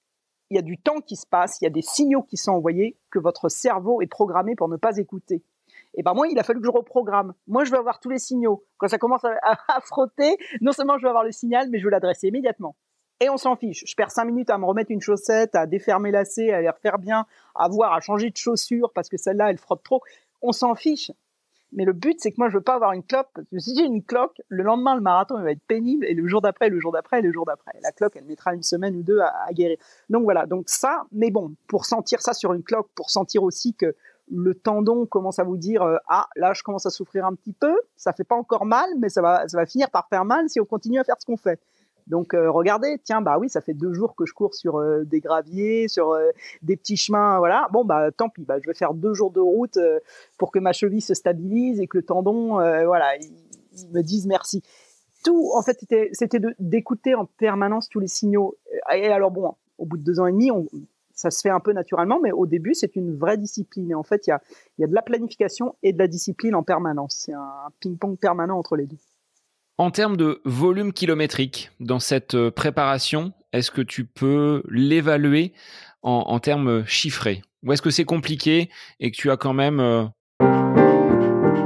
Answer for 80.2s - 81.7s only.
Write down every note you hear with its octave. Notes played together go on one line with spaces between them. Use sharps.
C3 G3 C4 G4 A#4
D#3 A#3 D4 G4 C5
A#2 G3 D4
D#3 G3 D4 G4 A#4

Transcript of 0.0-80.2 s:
Il y a du temps qui se passe, il y a des signaux qui sont envoyés que votre cerveau est programmé pour ne pas écouter. Et ben moi, il a fallu que je reprogramme. Moi, je veux avoir tous les signaux. Quand ça commence à, frotter, non seulement je veux avoir le signal, mais je veux l'adresser immédiatement. Et on s'en fiche. Je perds cinq minutes à me remettre une chaussette, à défermer lacet, à les refaire bien, à voir, à changer de chaussure parce que celle-là, elle frotte trop. On s'en fiche. Mais le but, c'est que moi, je veux pas avoir une cloque. Parce que si j'ai une cloque, le lendemain, le marathon, il va être pénible. Et le jour d'après, le jour d'après, le jour d'après. La cloque, elle mettra une semaine ou deux à, à, guérir. Donc voilà. Donc ça, mais bon, pour sentir ça sur une cloque, pour sentir aussi que le tendon commence à vous dire, euh, ah, là, je commence à souffrir un petit peu. Ça fait pas encore mal, mais ça va, ça va finir par faire mal si on continue à faire ce qu'on fait. Donc euh, regardez, tiens, bah oui, ça fait deux jours que je cours sur euh, des graviers, sur des petits chemins, voilà. Bon bah tant pis, bah je vais faire deux jours de route pour que ma cheville se stabilise et que le tendon, voilà, ils me disent merci. Tout, en fait, c'était c'était d'écouter en permanence tous les signaux. Et alors bon, au bout de deux ans et demi, on, ça se fait un peu naturellement, mais au début, c'est une vraie discipline. Et en fait, il y a, y a de la planification et de la discipline en permanence. C'est un ping-pong permanent entre les deux. En termes de volume kilométrique dans cette euh, préparation, est-ce que tu peux l'évaluer en, termes chiffrés? Ou est-ce que c'est compliqué et que tu as quand même euh,